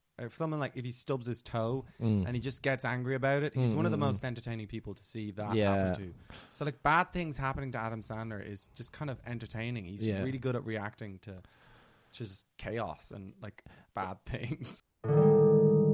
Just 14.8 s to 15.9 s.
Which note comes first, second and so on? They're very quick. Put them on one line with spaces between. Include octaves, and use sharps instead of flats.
A2 D3 D#3 G3 G#3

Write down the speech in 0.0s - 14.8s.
or if someone like if he stubs his toe Mm. and he just gets angry about it, he's one of the Mm, mm, most entertaining people to see that Yeah. happen to. So like bad things happening to Adam Sandler is just kind of entertaining. He's Yeah. really good at reacting to just chaos and like bad things.